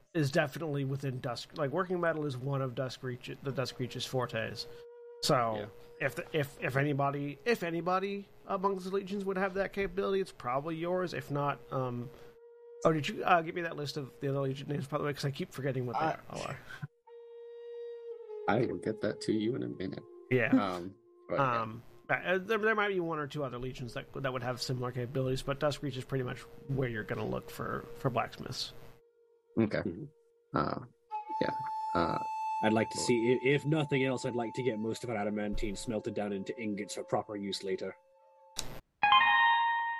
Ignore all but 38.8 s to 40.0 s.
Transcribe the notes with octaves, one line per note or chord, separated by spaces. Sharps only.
G#5
C6
A#5